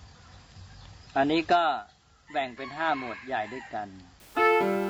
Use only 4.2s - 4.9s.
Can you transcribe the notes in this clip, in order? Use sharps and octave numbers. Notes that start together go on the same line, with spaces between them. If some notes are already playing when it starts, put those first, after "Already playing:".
F4 A4
G3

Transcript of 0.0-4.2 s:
อันนี้ก็แบ่งเป็นห้าหมวดใหญ่ด้วยกัน